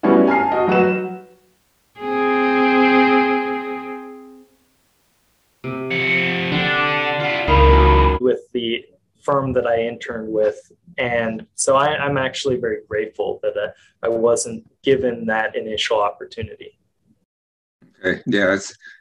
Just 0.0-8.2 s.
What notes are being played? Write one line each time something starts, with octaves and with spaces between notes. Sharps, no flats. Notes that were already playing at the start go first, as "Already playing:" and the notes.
G3 B3 C#4 D4 E4 F#4
G#5 A5 F6 C7
F#4 D#5
F#3 F#4 B4 E7
C4 G#4
C3
F3 F#5
D3 D4 F#5 G5
E4 F4
C#2 E3 F3 D#4 A#4 F5 B5
F#3 C#4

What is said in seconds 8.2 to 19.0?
with the firm that I interned with. And so I, am actually very grateful that uh, I wasn't given that initial opportunity. Okay. Yeah. It's,